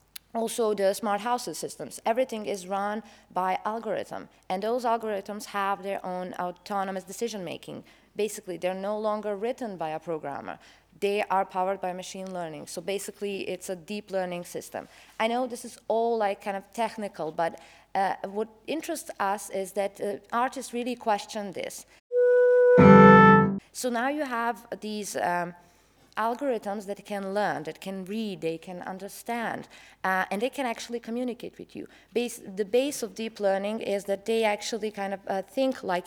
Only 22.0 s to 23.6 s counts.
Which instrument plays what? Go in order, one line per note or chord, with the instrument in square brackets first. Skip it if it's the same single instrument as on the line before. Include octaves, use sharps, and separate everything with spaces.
[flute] B4
[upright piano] G1 F2 [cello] G3 [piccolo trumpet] A4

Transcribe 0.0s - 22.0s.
also the smart houses systems. Everything is run by algorithm, and those algorithms have their own autonomous decision making. Basically, they're no longer written by a programmer they are powered by machine learning. So basically, it's a deep learning system. I know this is all like kind of technical, but uh, what interests us is that uh, artists really question this.